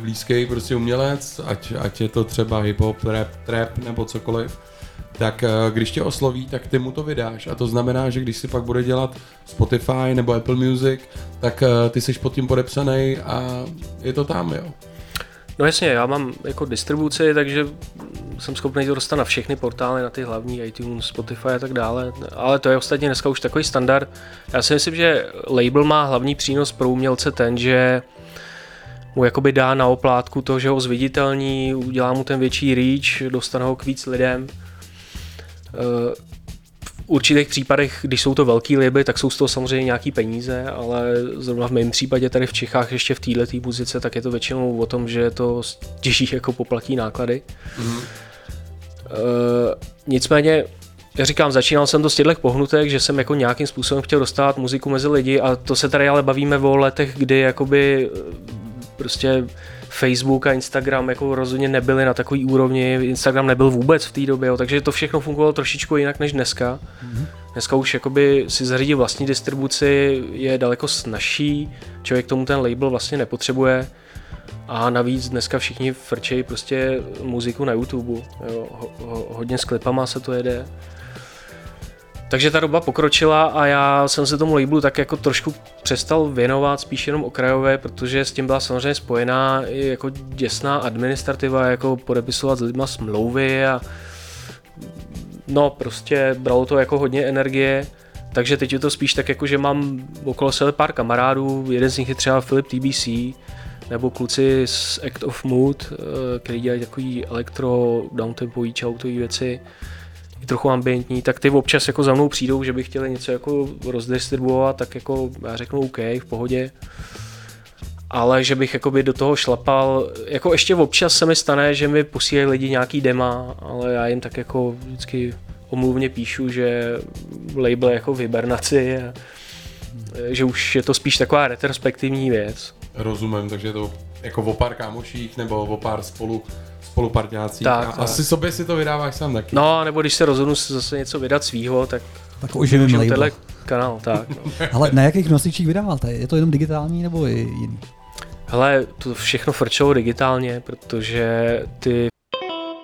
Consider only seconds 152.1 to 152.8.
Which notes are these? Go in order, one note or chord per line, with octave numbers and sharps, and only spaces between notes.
C5
F#4
E4